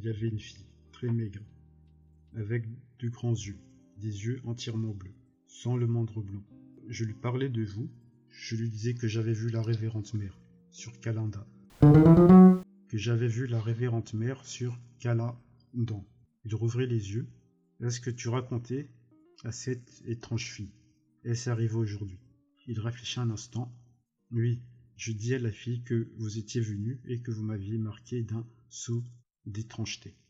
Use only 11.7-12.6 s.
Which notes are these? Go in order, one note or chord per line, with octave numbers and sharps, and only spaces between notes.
D3
D#3
E3
F3
F#3